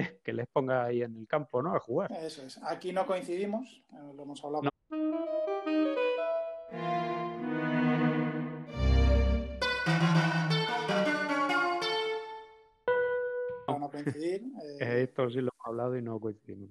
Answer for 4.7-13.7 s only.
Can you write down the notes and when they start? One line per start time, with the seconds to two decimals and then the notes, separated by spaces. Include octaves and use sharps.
4.92 D#4
5.12 E4
5.26 D#5
5.47 G4
5.66 D#4
5.85 C#5
5.97 B4
6.18 E5
6.70 E3 A#3 F4
7.36 D#3 E3 B3
8.71 C2 G2 A#3 D5
9.61 B4
9.86 D#3
10.00 E3
10.15 D#3
10.50 A4
10.68 A#3
10.88 F#3
11.05 D4
11.29 C#4
11.49 F4
11.81 A4
12.88 B4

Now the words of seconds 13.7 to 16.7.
para no coincidir. Eh... Esto sí lo hemos hablado y no coincidimos.